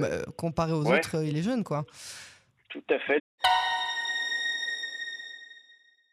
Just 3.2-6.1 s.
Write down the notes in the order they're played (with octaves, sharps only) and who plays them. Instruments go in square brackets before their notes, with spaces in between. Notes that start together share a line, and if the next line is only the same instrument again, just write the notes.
[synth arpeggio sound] F#5 A#5 B5 [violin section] A#6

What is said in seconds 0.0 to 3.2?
bah, comparé aux autres, il est jeune, quoi. Tout à fait.